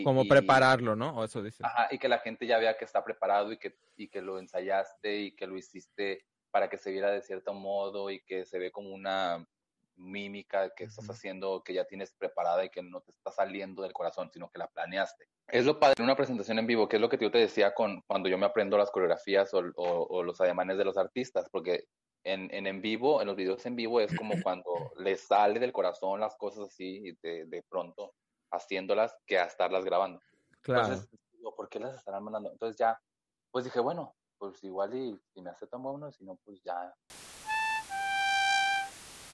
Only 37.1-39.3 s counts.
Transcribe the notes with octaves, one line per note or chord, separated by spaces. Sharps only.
A5
G5